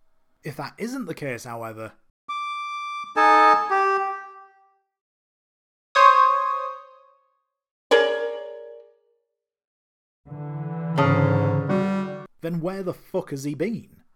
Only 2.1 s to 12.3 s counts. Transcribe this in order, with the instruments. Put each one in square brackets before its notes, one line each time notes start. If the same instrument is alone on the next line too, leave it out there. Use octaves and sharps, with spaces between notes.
[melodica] D6
D#4 A4 G#5 A5
G4
[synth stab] C5 C#5 D#6
[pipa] G#4 A#4 C#5 D5
[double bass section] D3 E3
[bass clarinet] G#2 [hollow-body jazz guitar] C#3 [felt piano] A5 D#6 F6
[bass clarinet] G3 [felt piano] F#4